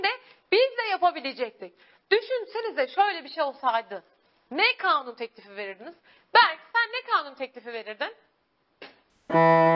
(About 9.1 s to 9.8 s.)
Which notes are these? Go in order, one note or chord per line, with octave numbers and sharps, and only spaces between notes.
E3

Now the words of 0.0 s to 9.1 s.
de biz de yapabilecektik. Düşünsenize şöyle bir şey olsaydı. Ne kanun teklifi verirdiniz? Berk sen ne kanun teklifi verirdin?